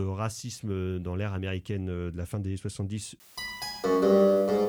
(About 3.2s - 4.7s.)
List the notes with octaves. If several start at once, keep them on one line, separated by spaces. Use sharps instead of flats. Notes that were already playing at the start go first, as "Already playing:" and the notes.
B5
G#5
F#2
G2
G#2